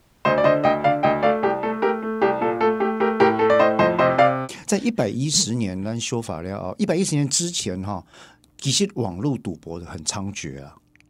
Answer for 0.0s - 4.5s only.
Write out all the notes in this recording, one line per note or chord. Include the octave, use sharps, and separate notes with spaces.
D2 C5 D#5
D5
D3 C5 D#5
D2 D#5 G5
D3 D5 F5
D2 D#5 G5
A3 D5 F5
C2 G4
A3 A4
A3 G4 A#4
A3
C2 G4
A#2 A4
A3 A4
A3 G4
A3 G4 A#4
A2 G4 A#4
A3 A4
D5
A2 C5 D#5
F2 C5 D#5
C3 C5 D#5
C3 D5 F5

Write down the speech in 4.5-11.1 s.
在一百一十年咱修法了啊，一百一十年之前哈，其实网络赌博的很猖獗啊，